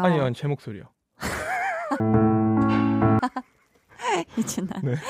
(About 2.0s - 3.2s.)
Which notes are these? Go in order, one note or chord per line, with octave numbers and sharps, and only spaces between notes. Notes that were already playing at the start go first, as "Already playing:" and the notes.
Already playing: A2
A2
C#4
A2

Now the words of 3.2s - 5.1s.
희준아.